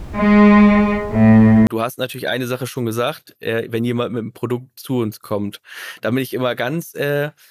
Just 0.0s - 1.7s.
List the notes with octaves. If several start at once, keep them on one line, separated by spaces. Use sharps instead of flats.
G#3
A2